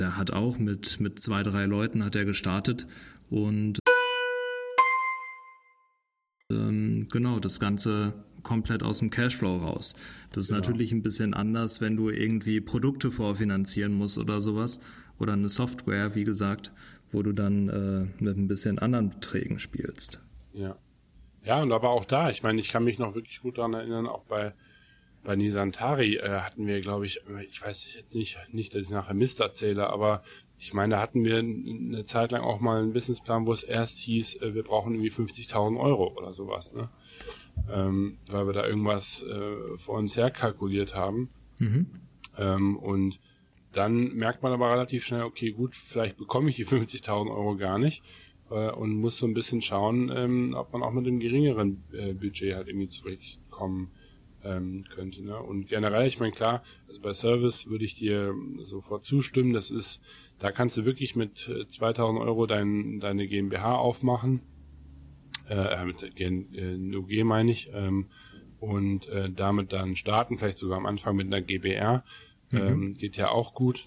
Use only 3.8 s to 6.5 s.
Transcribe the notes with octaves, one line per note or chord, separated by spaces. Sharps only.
B4
C6